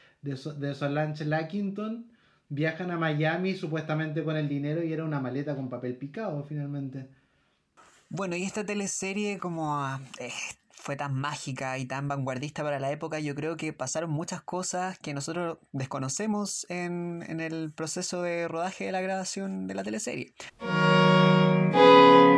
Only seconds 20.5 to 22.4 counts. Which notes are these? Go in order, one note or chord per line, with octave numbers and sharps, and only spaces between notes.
D#3 F#3 A#3 A#4 C#5
C#3 F3 B3 G#4 B4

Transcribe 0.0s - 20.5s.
de, de Solange Lackington. Viajan a Miami supuestamente con el dinero y era una maleta con papel picado finalmente. Bueno, y esta teleserie como ah, eh, fue tan mágica y tan vanguardista para la época, yo creo que pasaron muchas cosas que nosotros desconocemos en, en el proceso de rodaje de la grabación de la teleserie.